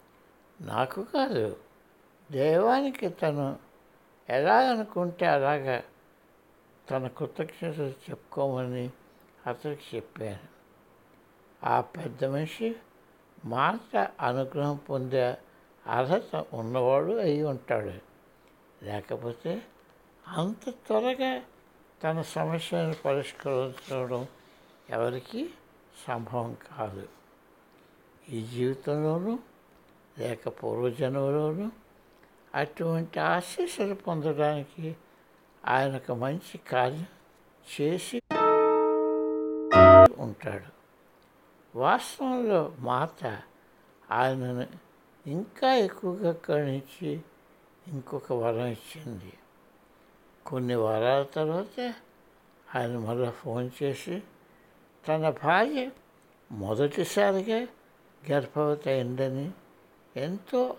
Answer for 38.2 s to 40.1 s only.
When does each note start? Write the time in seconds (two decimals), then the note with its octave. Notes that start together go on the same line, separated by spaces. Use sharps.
38.31 D#4 A4
39.71 F#2 D#4 A#4 E5 D#6 A#6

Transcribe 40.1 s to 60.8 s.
ఉంటాడు. వాస్తవంలో మాత ఆయనను ఇంకా ఎక్కువగా కరుణించి ఇంకొక వరం ఇచ్చింది. కొన్ని వారాల తర్వాత ఆయన మళ్ళీ ఫోన్ చేసి తన భార్య మొదటిసారిగా గర్భవతి అయిందని ఎంతో